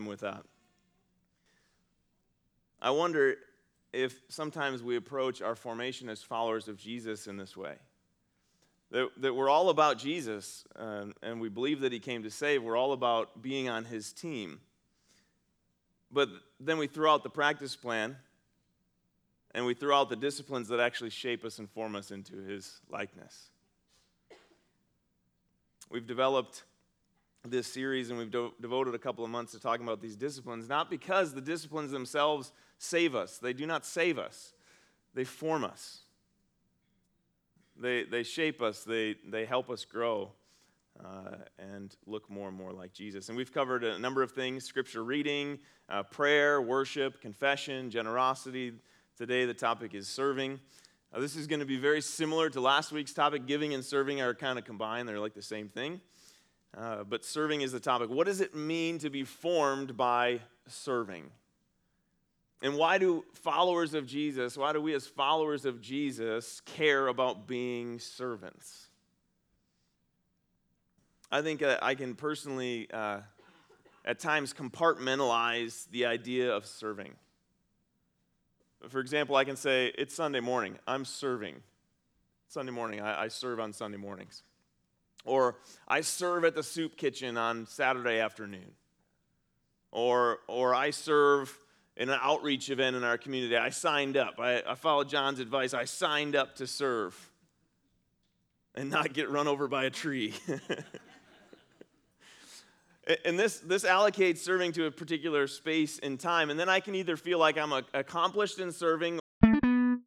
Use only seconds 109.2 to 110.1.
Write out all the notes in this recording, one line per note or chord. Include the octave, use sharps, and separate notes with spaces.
A3
D4
B3